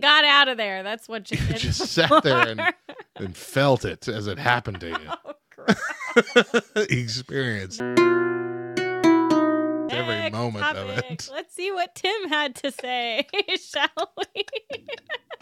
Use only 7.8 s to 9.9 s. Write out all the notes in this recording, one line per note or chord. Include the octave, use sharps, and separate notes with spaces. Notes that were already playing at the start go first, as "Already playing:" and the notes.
Already playing: B2
F4
F#4
E4
D#4